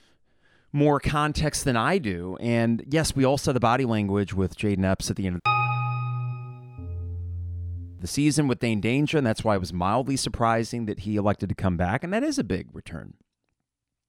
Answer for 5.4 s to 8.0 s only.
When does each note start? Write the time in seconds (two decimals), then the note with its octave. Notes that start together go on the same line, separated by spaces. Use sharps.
5.45 B2 G#5 D#6
6.78 F2